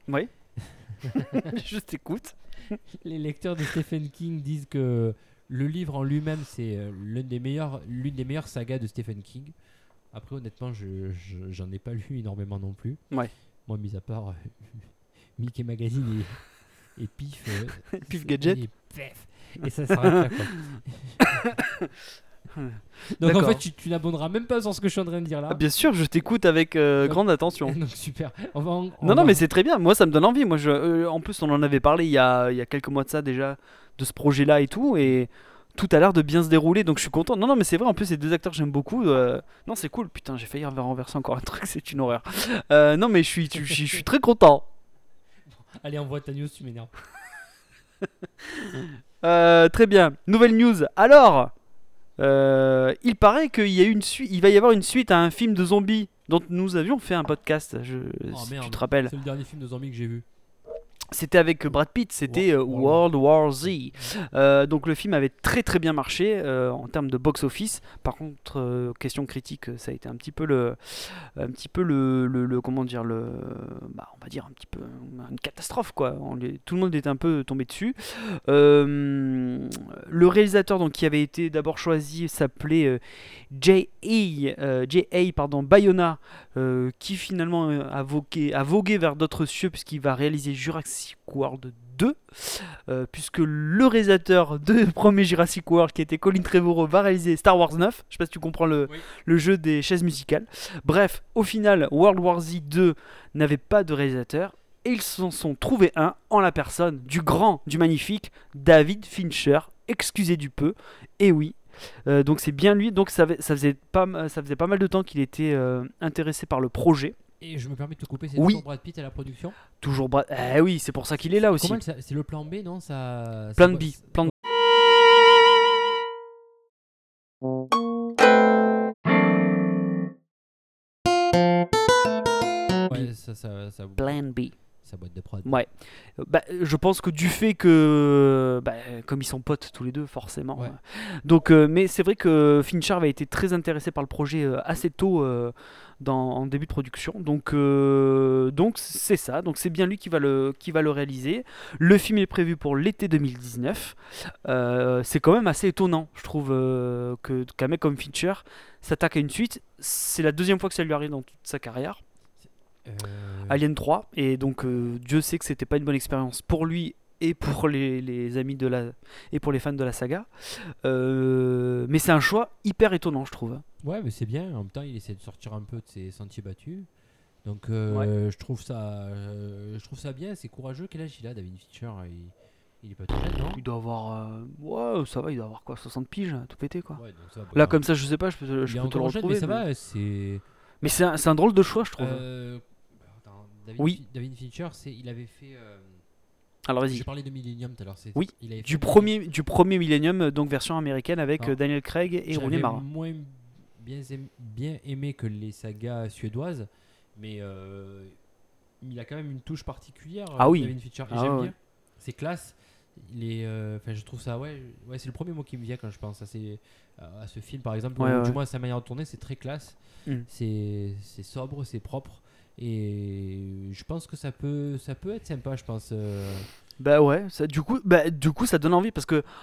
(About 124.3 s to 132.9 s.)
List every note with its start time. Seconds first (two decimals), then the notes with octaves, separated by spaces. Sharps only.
124.50 A#4 B5
127.42 C3
127.72 A#3 C#6
128.18 B2 A3 C4 B4
129.05 E3 F#3 A3 A#3 C4 D4
131.06 F4
131.33 F3
131.73 A4
131.89 B4
132.05 A3
132.26 A#4
132.42 F4
132.69 F#3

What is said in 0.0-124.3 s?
Oui. Je t'écoute. Les lecteurs de Stephen King disent que le livre en lui-même, c'est euh, l'une des meilleures, l'une des meilleures sagas de Stephen King. Après, honnêtement, je, je- j'en ai pas lu énormément non plus. Ouais. Moi, mis à part euh, Mickey Magazine et, et Pif. euh, Pif Gadget. Et, pef, et ça s'arrête là, quoi. Donc en fait, tu, tu n'abonneras même pas sur ce que je suis en train de dire là. Ah, bien sûr, je t'écoute avec euh, grande attention. Donc super. On va en- on Non, va- non, mais c'est très bien. Moi, ça me donne envie. Moi, je, euh, en plus, on en avait parlé il y a, il y a quelques mois de ça déjà, de ce projet-là et tout. Et tout a l'air de bien se dérouler. Donc, je suis content. Non, non, mais c'est vrai. En plus, ces deux acteurs, j'aime beaucoup. euh, Non, c'est cool. Putain, j'ai failli renverser encore un truc. C'est une horreur. Euh, non, mais je suis, je, suis- je suis très content. Allez, envoie ta news, tu m'énerves. Euh, très bien. Nouvelle news. Alors, euh, il paraît qu'il y a une suite. Il va y avoir une suite à un film de zombies dont nous avions fait un podcast. Je, Oh, si tu te rappelles. C'est le dernier film de zombies que j'ai vu. C'était avec Brad Pitt, c'était euh, World War Z. Euh, donc le film avait très très bien marché euh, en termes de box office. Par contre, euh, question critique, ça a été un petit peu le, un petit peu le, le- le- comment dire le, bah, on va dire un petit peu une catastrophe quoi. On tout le monde était un peu tombé dessus. Le réalisateur donc qui avait été d'abord choisi s'appelait J.A. J.A. pardon Bayona euh, qui finalement euh, a, vogué, a vogué vers d'autres cieux puisqu'il va réaliser Jurassic World 2 euh, puisque le réalisateur de premier Jurassic World qui était Colin Trevorrow va réaliser Star Wars 9 je sais pas si tu comprends le, Oui. le jeu des chaises musicales. Bref au final World War Z 2 n'avait pas de réalisateur et ils s'en sont trouvés un en la personne du grand, du magnifique David Fincher, excusez du peu, et oui, euh, donc c'est bien lui, donc ça, faisait pas, ça faisait pas mal de temps qu'il était euh, intéressé par le projet. Et je me permets de te couper, c'est Oui. toujours Brad Pitt à la production? Toujours Brad... Eh oui, c'est pour ça qu'il est là aussi. C'est le plan B, non? Ça, Plan B, plan B.